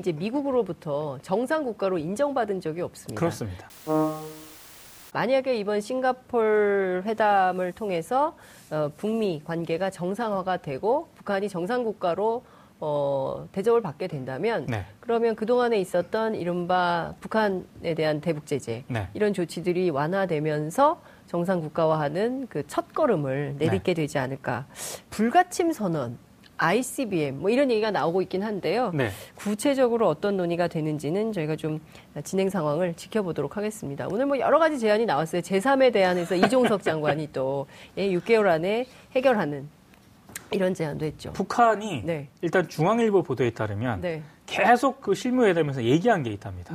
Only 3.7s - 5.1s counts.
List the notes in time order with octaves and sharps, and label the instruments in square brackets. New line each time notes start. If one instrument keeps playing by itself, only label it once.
[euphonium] D#3